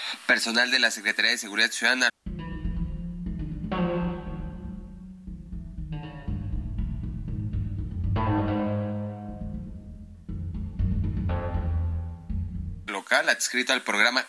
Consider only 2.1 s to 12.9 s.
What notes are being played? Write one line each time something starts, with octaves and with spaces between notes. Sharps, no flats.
F3
E3
D#3
E3
F3
E3
D3
D3
D#3
F#3
F3
G3
D#3
D#3
F3
F#3
F3
E3
D#3
D3
C#3
G2
A2
A2
A2
G#2
G2
F2
F2
G2
A2
G#2
G2
G#2
G2
F#2
F2
E2
E2
F2
F2
F#2
G2
F#2
E2
F2
E2
F2
F#2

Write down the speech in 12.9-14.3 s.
Local, adscrito al programa